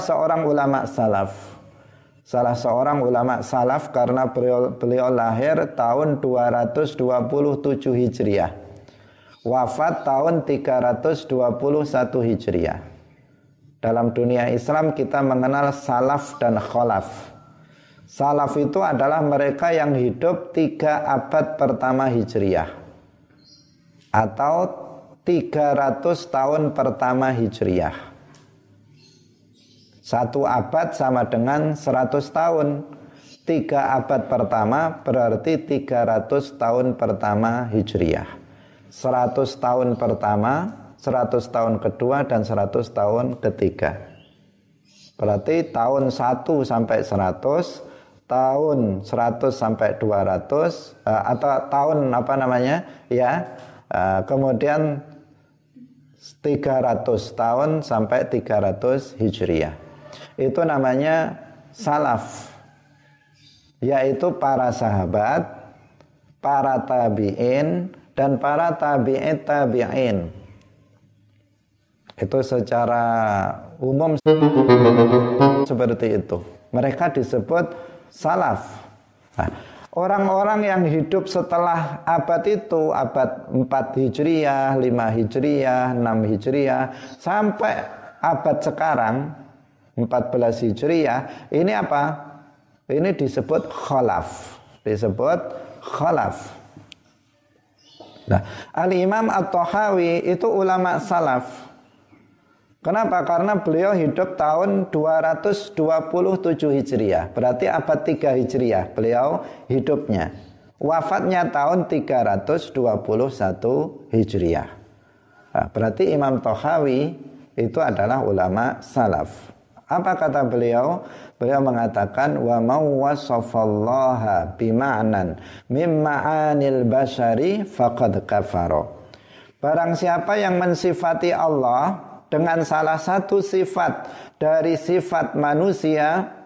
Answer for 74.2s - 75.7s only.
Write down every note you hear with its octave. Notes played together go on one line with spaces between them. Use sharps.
D#3
D3
C3
B2
B2
A#2
A#2
B2
C#3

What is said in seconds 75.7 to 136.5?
seperti itu. Mereka disebut salaf. Nah, orang-orang yang hidup setelah abad itu, abad 4 Hijriah, 5 Hijriah, 6 Hijriah, sampai abad sekarang, 14 Hijriah, ini apa? Ini disebut khalaf. Disebut khalaf. Nah, Al-Imam At-Tahawi itu ulama salaf. Kenapa? Karena beliau hidup tahun 227 Hijriah. Berarti abad 3 Hijriah beliau hidupnya. Wafatnya tahun 321 Hijriah. Nah, berarti Imam Tohawi itu adalah ulama salaf. Apa kata beliau? Beliau mengatakan wa mawwasafallaha bima'nan mimma'anil basyari faqad kafara. Barang siapa yang mensifati Allah dengan salah satu sifat dari sifat manusia,